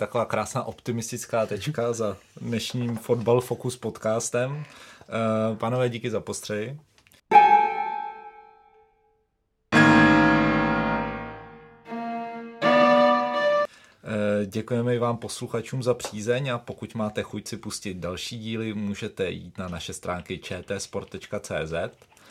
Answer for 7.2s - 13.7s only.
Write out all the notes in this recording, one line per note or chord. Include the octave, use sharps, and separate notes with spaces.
A4 G5 G#5
A1 D#3 A#3 G#6
A#3
B3 D5
D5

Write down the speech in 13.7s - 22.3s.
Eh, děkujeme i vám posluchačům za přízeň a pokud máte chuť si pustit další díly, můžete jít na naše stránky čtsport.cz